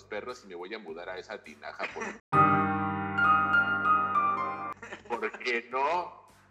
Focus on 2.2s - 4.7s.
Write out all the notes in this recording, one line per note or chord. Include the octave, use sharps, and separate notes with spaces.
G2 D#3 G3 D#6
F6
D#6
F6
D#6
D6
C6